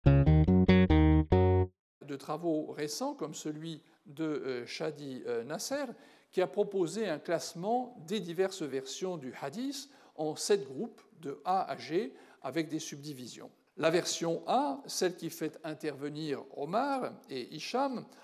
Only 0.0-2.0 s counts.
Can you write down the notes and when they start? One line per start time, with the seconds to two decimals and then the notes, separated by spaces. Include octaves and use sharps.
0.06 C#2 C#3
0.26 D#2 D#3
0.47 F#2 F#3
0.68 F#2 F#3
0.90 D#2 D#3
1.32 F#2 F#3